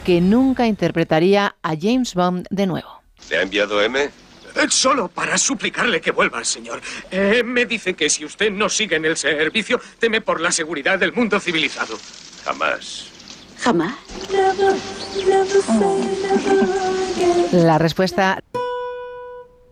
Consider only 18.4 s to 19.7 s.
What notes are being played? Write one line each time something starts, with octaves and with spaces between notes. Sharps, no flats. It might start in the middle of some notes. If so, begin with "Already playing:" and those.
B4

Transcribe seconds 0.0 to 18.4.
que nunca interpretaría a James Bond de nuevo. ¿Le ha enviado M? Solo para suplicarle que vuelva, señor. Eh, me dice que si usted no sigue en el servicio, teme por la seguridad del mundo civilizado. Jamás. Jamás. La respuesta